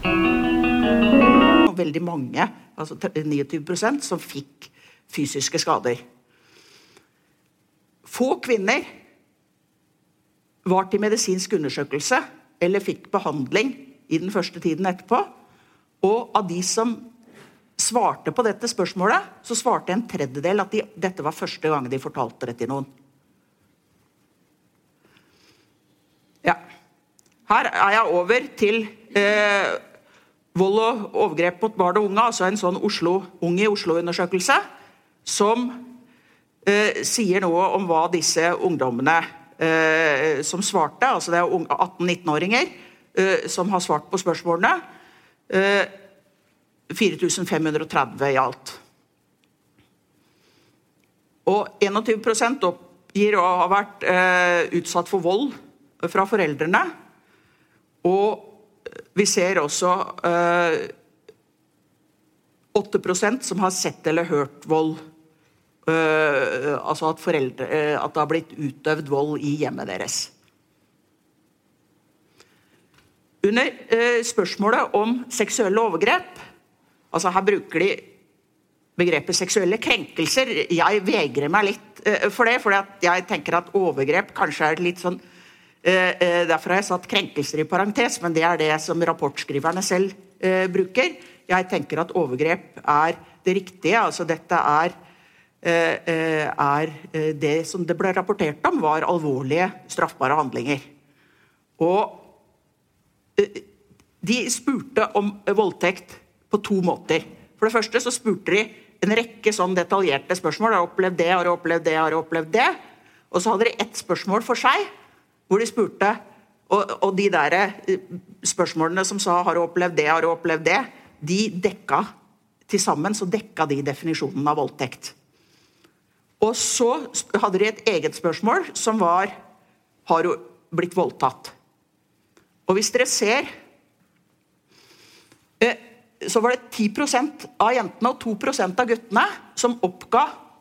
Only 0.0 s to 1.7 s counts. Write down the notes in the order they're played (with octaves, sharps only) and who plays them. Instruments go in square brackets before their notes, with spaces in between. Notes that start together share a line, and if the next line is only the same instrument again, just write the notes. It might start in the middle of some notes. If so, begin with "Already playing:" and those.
[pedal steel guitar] F#3 [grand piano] E4
[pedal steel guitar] B3
[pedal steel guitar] B3 [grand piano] E4
[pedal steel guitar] B3
[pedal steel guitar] G#3 [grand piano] A#3
[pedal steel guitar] G#3
[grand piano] C#4
[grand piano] B3 [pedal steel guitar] F#4
[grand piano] D#4
[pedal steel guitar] A#4
[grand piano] E4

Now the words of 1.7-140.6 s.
Og veldig mange, altså 29% som fikk fysiske skader. Få kvinner var til medisinsk undersøkelse eller fikk behandling i den første tiden etterpå. Og av de som svarte på dette spørsmålet, så svarte en tredjedel at de, dette var første gang de fortalte det til noen. Ja. Her er jeg over til eh, vold og overgrep mot barn og unge, altså en sånn Oslo, Unge i Oslo-undersøkelse, som eh, sier noe om hva disse ungdommene eh, som svarte. altså Det er 18-19-åringer eh, som har svart på spørsmålene. Eh, 4530 i alt. Og 21% oppgir å ha vært eh, utsatt for vold fra foreldrene. Og vi ser også eh, 8% som har sett eller hørt vold Eh, altså at, foreldre, eh, at det har blitt utøvd vold i hjemmet deres. Under uh, spørsmålet om seksuelle overgrep altså Her bruker de begrepet seksuelle krenkelser. Jeg vegrer meg litt for det, for jeg tenker at overgrep kanskje er litt sånn Derfor har jeg satt krenkelser i parentes, men det er det som rapportskriverne selv bruker. Jeg tenker at overgrep er det riktige. altså Dette er Eh, eh, er eh, det som det ble rapportert om, var alvorlige straffbare handlinger. Og de spurte om voldtekt på to måter. For det første så spurte de en rekke sånn detaljerte spørsmål. Har du opplevd det, har du opplevd det, har du opplevd det? Og så hadde de ett spørsmål for seg, hvor de spurte og, og de der spørsmålene som sa 'har du opplevd det', 'har du opplevd det', de dekka til sammen så dekka de definisjonen av voldtekt. Og så hadde de et eget spørsmål som var Har hun blitt voldtatt? Og hvis dere ser eh, så var det 10% av jentene og 2% av guttene som oppga